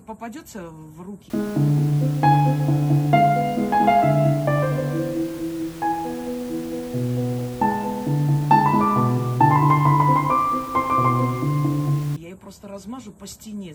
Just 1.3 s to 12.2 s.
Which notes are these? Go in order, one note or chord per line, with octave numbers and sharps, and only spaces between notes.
G#3
D3
D3
C4
D3 G#5
C4
D3
D3
G#3 F5
B3
G#3
G#5
G#3
F5
D3 E5
D3
D3 D5
C5
B3
C5
E3
E3
E3
E3
E3 G#5
B3
B3
E3
B3
B2
B3
B3
G#3 A5
B3
D3
D3
G#3 A5
B5
G#3
D6
B2
B2
D3 A5
C6
B5
D3
C6
D3 B5
B5
C4
C6
C4 D6
C4
C4 C6
D6
B2
C6
C4
D3
D3
D3